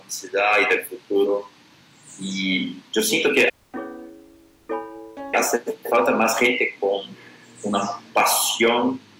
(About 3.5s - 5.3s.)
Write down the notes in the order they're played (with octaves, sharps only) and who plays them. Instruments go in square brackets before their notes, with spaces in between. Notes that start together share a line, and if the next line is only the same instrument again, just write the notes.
[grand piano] B3 [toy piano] C#4 E4 G#4 C#5
[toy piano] E4 A4 C#5 G#5 B5
[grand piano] C#4